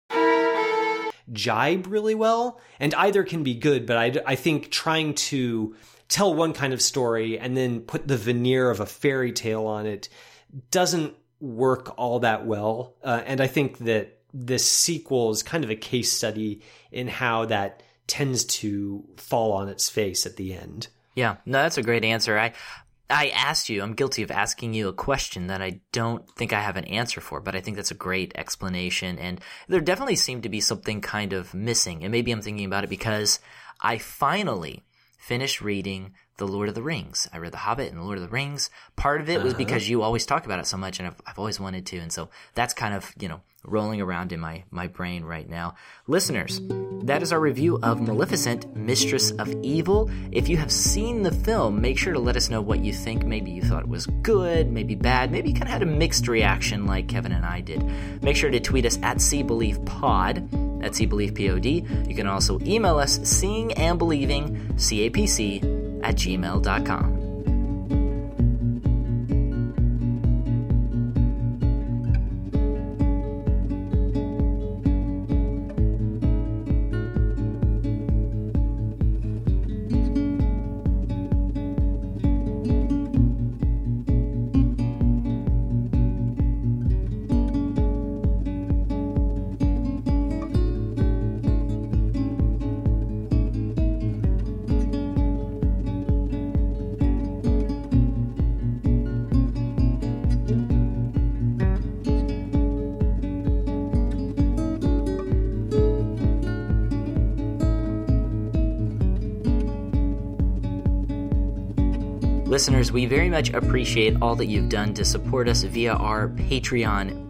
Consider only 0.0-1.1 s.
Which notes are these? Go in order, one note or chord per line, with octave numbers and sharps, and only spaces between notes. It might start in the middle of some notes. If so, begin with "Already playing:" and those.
E4 A#4
A4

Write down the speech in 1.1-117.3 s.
jibe really well, and either can be good, but I, I think trying to tell one kind of story and then put the veneer of a fairy tale on it doesn't work all that well. Uh, and I think that this sequel is kind of a case study in how that tends to fall on its face at the end. Yeah, no, that's a great answer. I I asked you, I'm guilty of asking you a question that I don't think I have an answer for, but I think that's a great explanation. And there definitely seemed to be something kind of missing. And maybe I'm thinking about it because I finally finished reading The Lord of the Rings. I read The Hobbit and The Lord of the Rings. Part of it was uh-huh. because you always talk about it so much and I've, I've always wanted to. And so that's kind of, you know, rolling around in my, my brain right now. Listeners, that is our review of Maleficent, Mistress of Evil. If you have seen the film, make sure to let us know what you think. Maybe you thought it was good, maybe bad, maybe you kind of had a mixed reaction like Kevin and I did. Make sure to tweet us at See Believe Pod, at See Believe Pod. You can also email us seeing and believing, CAPC, at gmail.com. Listeners, we very much appreciate all that you've done to support us via our Patreon